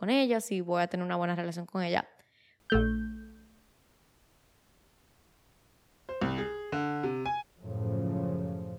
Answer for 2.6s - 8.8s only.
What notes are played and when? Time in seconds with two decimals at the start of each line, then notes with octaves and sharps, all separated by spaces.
2.70 A#1 A3 G6
6.09 C5
6.22 C2
6.38 G#4
6.72 D3
7.03 C3
7.26 G#5
7.60 F#2 A2 C#3 F3